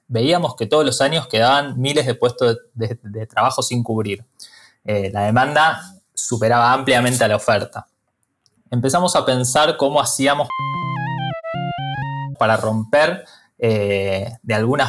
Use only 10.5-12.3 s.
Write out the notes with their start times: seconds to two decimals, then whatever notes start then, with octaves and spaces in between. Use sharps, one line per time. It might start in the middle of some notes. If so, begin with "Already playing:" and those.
Already playing: C6
10.59 C#3
10.74 F3
10.82 C3 E3
10.96 G#5
11.07 A#5
11.18 G5
11.30 E5
11.43 E5
11.54 C#3 F3 F5
11.78 C#3 G5
11.94 G#5
11.98 C3
12.02 C#3 A#5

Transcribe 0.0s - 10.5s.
veíamos que todos los años quedaban miles de puestos de, trabajo sin cubrir. Eh, la demanda superaba ampliamente a la oferta. Empezamos a pensar cómo hacíamos